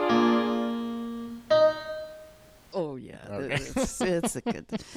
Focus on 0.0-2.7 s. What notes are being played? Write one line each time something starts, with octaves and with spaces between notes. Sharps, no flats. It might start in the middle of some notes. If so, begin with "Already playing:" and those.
Already playing: D4 F4 G#4 D5
A#3
D#4